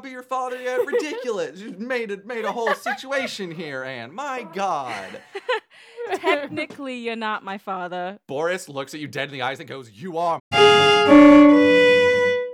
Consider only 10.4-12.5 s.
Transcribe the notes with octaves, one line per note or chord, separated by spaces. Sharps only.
G#4 F5
D4 C#5
B4